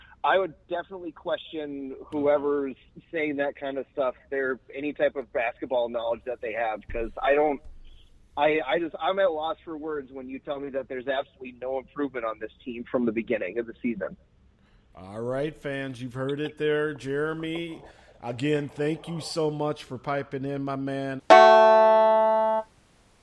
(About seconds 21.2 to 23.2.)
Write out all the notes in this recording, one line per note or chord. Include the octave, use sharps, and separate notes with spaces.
A3 F#4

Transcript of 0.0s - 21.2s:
I would definitely question whoever's saying that kind of stuff. Their any type of basketball knowledge that they have, because I don't. I, I just I'm at loss for words when you tell me that there's absolutely no improvement on this team from the beginning of the season. All right, fans, you've heard it there, Jeremy. Again, thank you so much for piping in, my man.